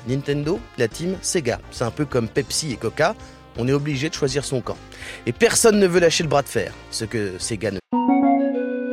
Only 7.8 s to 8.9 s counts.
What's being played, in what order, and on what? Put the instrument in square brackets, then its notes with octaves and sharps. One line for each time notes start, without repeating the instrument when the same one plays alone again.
[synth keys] B3 [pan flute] A#5
[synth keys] C#4 [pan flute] F#5
[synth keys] C#4 [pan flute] F5
[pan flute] C#5
B4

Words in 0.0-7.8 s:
Nintendo, la team Sega. C'est un peu comme Pepsi et Coca. On est obligé de choisir son camp. Et personne ne veut lâcher le bras de fer. Ce que Sega ne